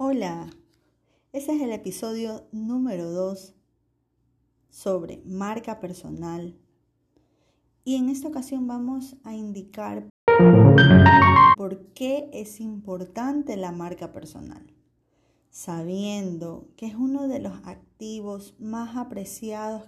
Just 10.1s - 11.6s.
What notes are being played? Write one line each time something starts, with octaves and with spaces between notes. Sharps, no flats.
A#4
F3
A2
C#3
G6
F#2
A#5
C#6
C6